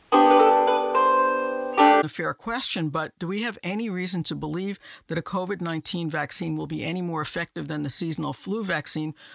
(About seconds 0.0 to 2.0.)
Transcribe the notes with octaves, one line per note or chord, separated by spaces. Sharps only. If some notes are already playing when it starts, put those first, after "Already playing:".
B3 D4 G4 C5
B4
A4
B4
C5
A3 D4 G4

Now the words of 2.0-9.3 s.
a fair question, but do we have any reason to believe that a COVID-19 vaccine will be any more effective than the seasonal flu vaccine,